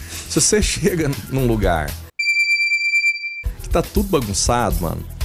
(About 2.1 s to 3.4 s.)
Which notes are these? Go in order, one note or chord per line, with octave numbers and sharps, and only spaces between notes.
D7